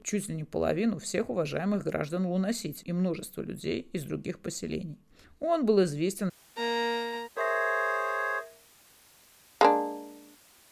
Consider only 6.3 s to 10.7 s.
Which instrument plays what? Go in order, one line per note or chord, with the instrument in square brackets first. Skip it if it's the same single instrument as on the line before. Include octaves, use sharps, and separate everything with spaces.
[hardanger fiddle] A#3 A#5
[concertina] G#4 C5 C#5 [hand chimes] A#4 E5 A#6
[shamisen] G#3 A#3 D4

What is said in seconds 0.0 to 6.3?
чуть ли не половину всех уважаемых граждан Луносити и множество людей из других поселений. Он был известен